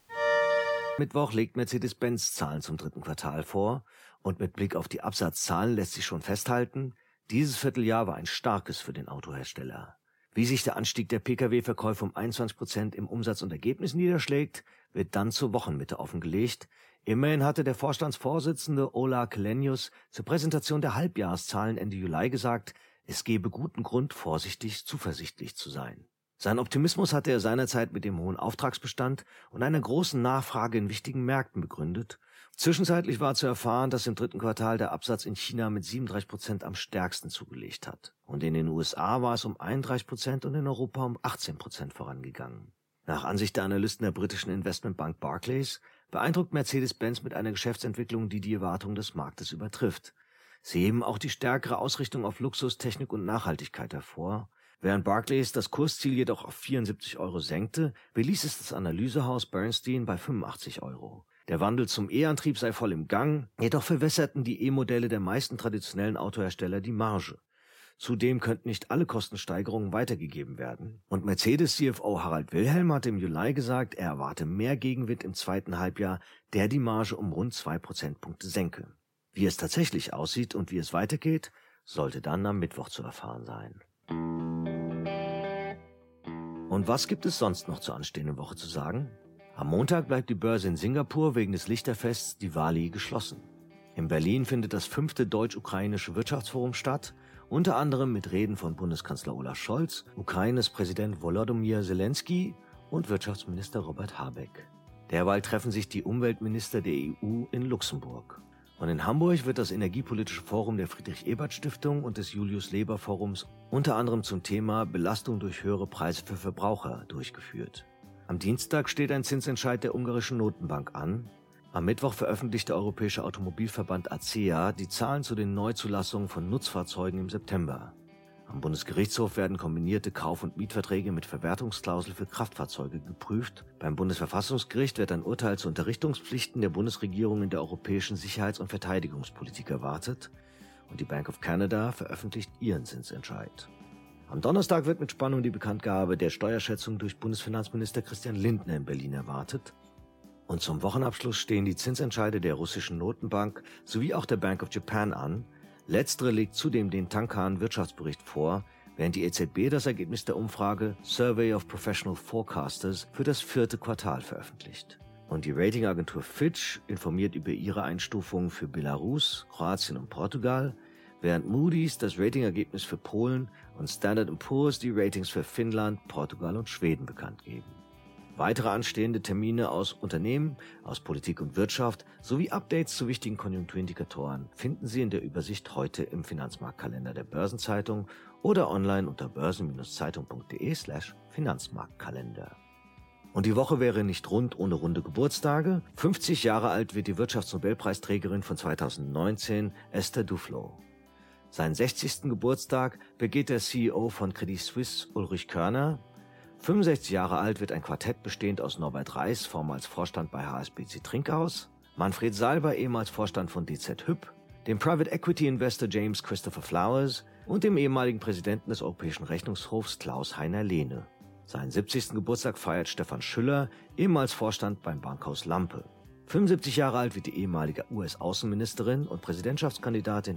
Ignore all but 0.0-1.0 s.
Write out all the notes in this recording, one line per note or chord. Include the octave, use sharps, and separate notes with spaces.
A#4 D5